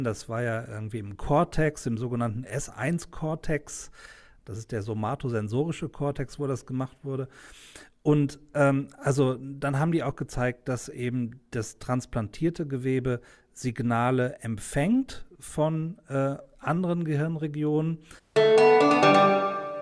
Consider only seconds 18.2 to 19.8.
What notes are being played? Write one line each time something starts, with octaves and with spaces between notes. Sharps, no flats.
A3
B3
D4
B3
G3
G3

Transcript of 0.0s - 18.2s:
Das war ja irgendwie im Cortex, im sogenannten S1-Cortex. Das ist der somatosensorische Cortex, wo das gemacht wurde. Und ähm, also dann haben die auch gezeigt, dass eben das transplantierte Gewebe Signale empfängt von äh, anderen Gehirnregionen